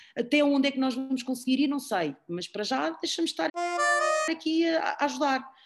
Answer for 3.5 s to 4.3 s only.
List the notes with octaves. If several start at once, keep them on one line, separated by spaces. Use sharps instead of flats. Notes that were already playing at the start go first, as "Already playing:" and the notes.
F4
D5
D#5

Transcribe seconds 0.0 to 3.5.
Até onde é que nós vamos conseguir ir, não sei, mas para já deixamos estar